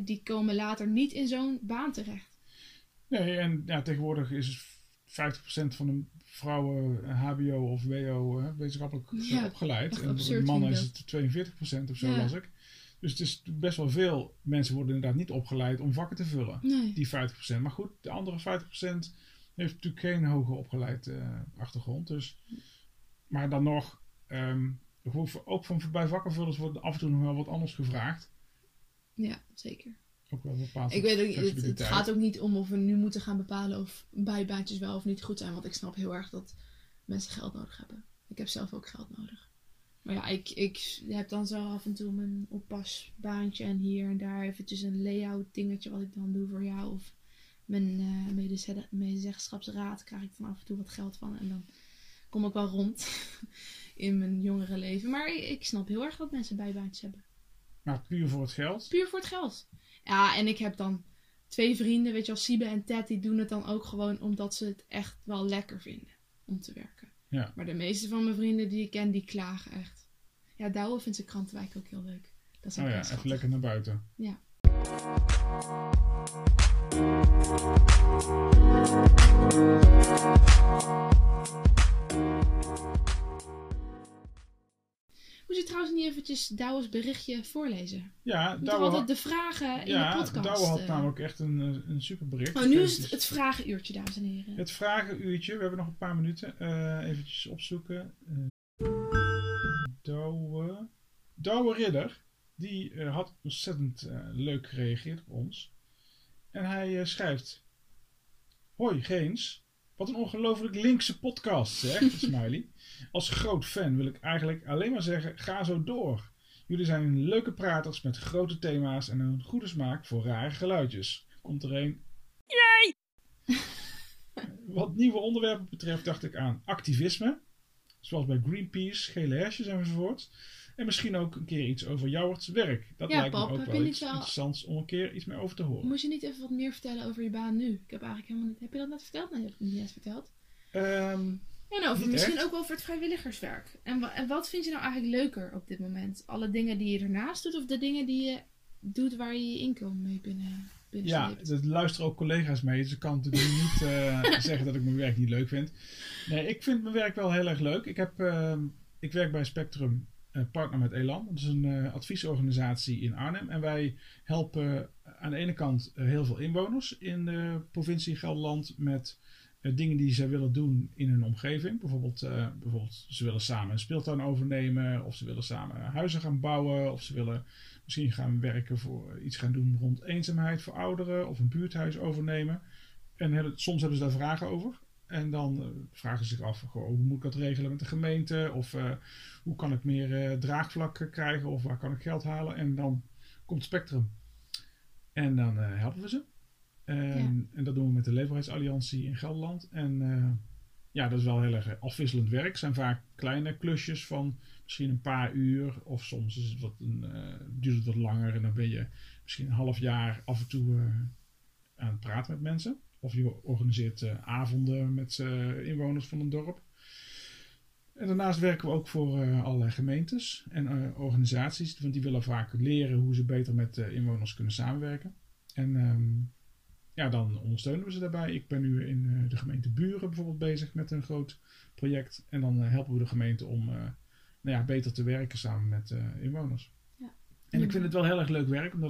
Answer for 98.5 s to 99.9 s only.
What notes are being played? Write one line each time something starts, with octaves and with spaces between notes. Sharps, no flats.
B2 G#3 A4
G2 E4 E6 G6
D3 E3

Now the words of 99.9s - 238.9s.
Douwe. Douwe Ridder, die had ontzettend leuk gereageerd op ons. En hij schrijft: Hoi Geens, wat een ongelooflijk linkse podcast, zeg. Smiley. Als groot fan wil ik eigenlijk alleen maar zeggen: ga zo door. Jullie zijn leuke praters met grote thema's en een goede smaak voor rare geluidjes. Komt er een. Wat nieuwe onderwerpen betreft dacht ik aan activisme. Zoals bij Greenpeace, gele hesjes enzovoort. En misschien ook een keer iets over Jouwerts werk. Dat Ja, lijkt Pap, me ook wel iets interessants om een keer iets meer over te horen. Moet je niet even wat meer vertellen over je baan nu? Ik heb eigenlijk helemaal niet... Heb je dat net verteld? Nee, heb ik niet net verteld. Ehm, Ja, nou, over, Niet misschien echt. ook wel over het vrijwilligerswerk. En, wa- en wat vind je nou eigenlijk leuker op dit moment? Alle dingen die je ernaast doet of de dingen die je doet waar je je inkomen mee binnen, binnen ja, er luisteren ook collega's mee. Dus ik kan natuurlijk niet eh, zeggen dat ik mijn werk niet leuk vind. Nee, ik vind mijn werk wel heel erg leuk. Ik, heb, ehm, ik werk bij Spectrum, eh, partner met Elan. Dat is een eh, adviesorganisatie in Arnhem. En wij helpen aan de ene kant heel veel inwoners in de provincie Gelderland met dingen die ze willen doen in hun omgeving. Bijvoorbeeld, eh, bijvoorbeeld, ze willen samen een speeltuin overnemen, of ze willen samen huizen gaan bouwen, of ze willen misschien gaan werken voor iets gaan doen rond eenzaamheid voor ouderen, of een buurthuis overnemen. En soms hebben ze daar vragen over. En dan eh, vragen ze zich af, goh, hoe moet ik dat regelen met de gemeente? Of eh, hoe kan ik meer eh, draagvlak eh, krijgen? Of waar kan ik geld halen? En dan komt Spectrum. En dan eh, helpen we ze. En, en dat doen we met de Leefbaarheidsalliantie in Gelderland. En eh, ja, dat is wel heel erg afwisselend werk. Het zijn vaak kleine klusjes van misschien een paar uur. Of soms is het wat een, eh, duurt het wat langer. En dan ben je misschien een half jaar af en toe eh, aan het praten met mensen. Of je organiseert eh, avonden met eh, inwoners van een dorp. En daarnaast werken we ook voor eh, allerlei gemeentes en eh, organisaties. Want die willen vaak leren hoe ze beter met eh, inwoners kunnen samenwerken. En ehm, ja, dan ondersteunen we ze daarbij. Ik ben nu in eh, de gemeente Buren bijvoorbeeld bezig met een groot project. En dan eh, helpen we de gemeente om eh, nou ja, beter te werken samen met inwoners. Ja. En ik vind het wel heel erg leuk werk, omdat